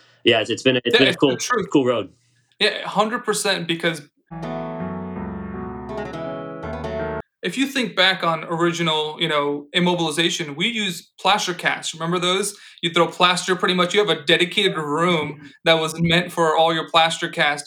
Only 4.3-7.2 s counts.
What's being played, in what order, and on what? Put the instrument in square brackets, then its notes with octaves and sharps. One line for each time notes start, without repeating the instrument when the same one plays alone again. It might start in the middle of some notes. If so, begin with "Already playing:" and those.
Already playing: [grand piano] B1 E3
[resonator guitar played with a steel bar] F#3 A3 [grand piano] B3
[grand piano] F#2
C#2
B2
[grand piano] C#3 [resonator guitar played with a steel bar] A3
[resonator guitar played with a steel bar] G#3
F#3
E3 G#3
[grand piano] C#4
[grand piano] D#2 [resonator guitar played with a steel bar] A3
[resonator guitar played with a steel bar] B3
F#3 A3
[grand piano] D#3